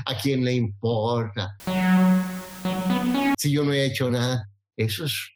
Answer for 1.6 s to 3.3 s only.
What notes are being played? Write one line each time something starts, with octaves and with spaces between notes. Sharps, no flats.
F#3
F#3
B3
C#4